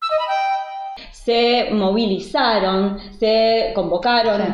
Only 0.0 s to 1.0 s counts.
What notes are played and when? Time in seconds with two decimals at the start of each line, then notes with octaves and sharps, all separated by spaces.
0.02 E6
0.10 D#5
0.19 B5
0.28 G5